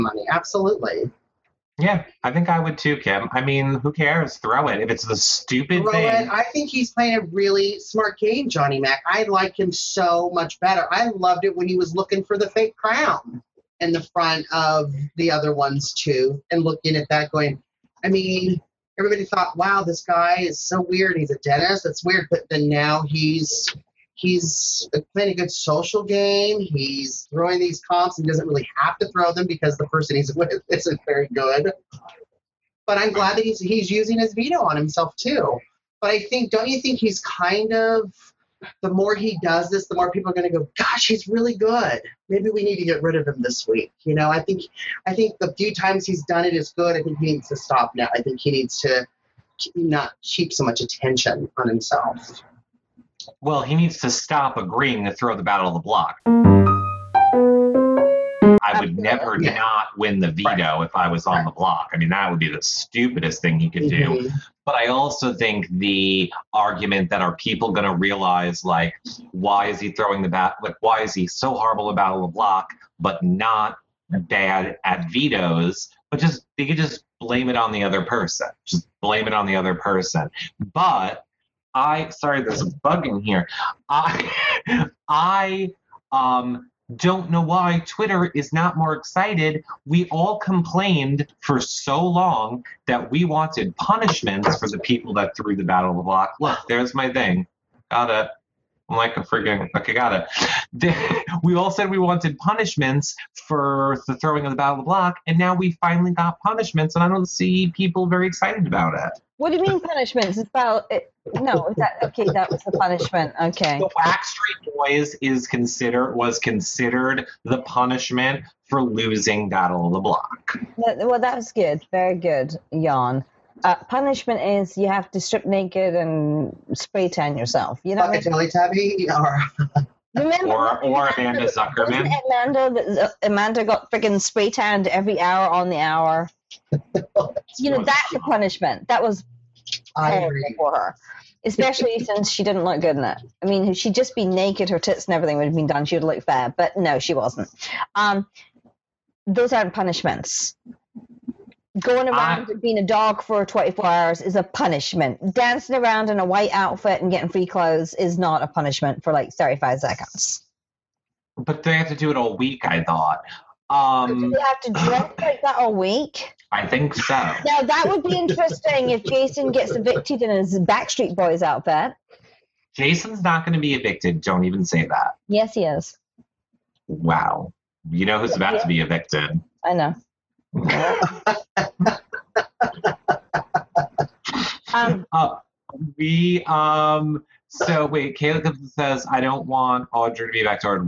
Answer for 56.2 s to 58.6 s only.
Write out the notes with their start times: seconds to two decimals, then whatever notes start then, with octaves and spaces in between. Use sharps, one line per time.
56.26 A#3
56.44 G2
56.66 D#6
57.14 G5
57.33 B3
57.74 C4
57.97 C#5
58.42 G#3